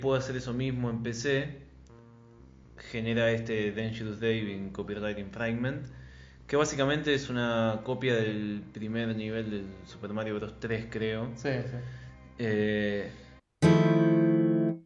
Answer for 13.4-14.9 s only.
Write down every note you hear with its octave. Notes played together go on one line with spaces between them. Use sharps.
D#3 F3 A3 E4